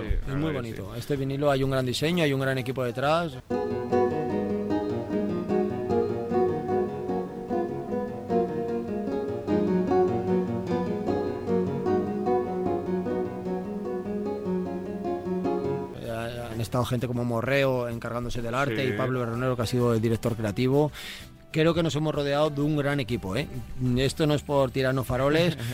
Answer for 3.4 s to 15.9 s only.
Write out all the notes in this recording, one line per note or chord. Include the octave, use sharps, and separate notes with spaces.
B3 F4 G#4
B2
G#3 B3 F#4
D#3
G#3 D#4
G#3
D#4 G#4
A#2
G#3 D#4
F3
G#3 D#4 F#4
B2
A#3 F4 G#4
A#2
F3 B3 F#4
D#3
G#3 B3 F#4
C#3
F#3 A#3 C#4 F#4
D#3
G#3 B3 F4
C#3
G#3 B3
A#2
F#3 A#3 F4
D#3
A#3 F4
G#3
C#4 G#4
A#2
F3 G#3 D#4 G#4
F#3
C#4 F#4
A#2
F#3 B3
A#2
F3 B3
G#3
C#4 F4 G#4
B2
F#3 A#3
C#3
G#3 D#4 F#4
G#3
B3 F#4
F#3
C#4 F4 G#4
F#3
B3 D#4 F#4
B2
F#3 C#4 F#4
G#3
B3 F#4
G#3
C#4 G#4
F#3
C#4 F4
G#3
C#4 F4
F#3
C#4 F4 G#4
C#3